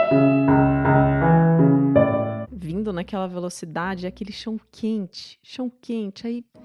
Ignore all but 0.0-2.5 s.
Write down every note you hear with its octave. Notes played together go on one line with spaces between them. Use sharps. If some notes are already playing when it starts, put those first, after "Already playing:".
Already playing: E5
C#3
C#2
C#2
E3
C#3
A2 D5